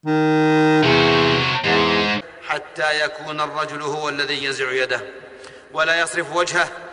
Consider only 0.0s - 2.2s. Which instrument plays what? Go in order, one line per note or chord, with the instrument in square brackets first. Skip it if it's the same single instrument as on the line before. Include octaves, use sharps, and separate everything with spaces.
[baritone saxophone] D#3
[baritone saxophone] E2 [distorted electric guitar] C3 F#4
[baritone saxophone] E2 [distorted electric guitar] G#2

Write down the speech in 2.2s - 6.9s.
حتى يكون الرجل هو الذي ينزع يده ولا يصرف وجهه